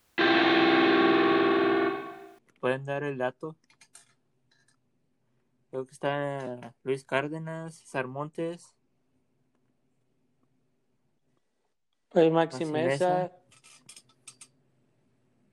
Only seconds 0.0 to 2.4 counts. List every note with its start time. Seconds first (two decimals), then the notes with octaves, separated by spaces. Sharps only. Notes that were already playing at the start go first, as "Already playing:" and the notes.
0.19 E4 F4 G4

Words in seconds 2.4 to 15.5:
pueden dar el dato. Creo que está Luis Cárdenas Sarmontes Maxi Mesa.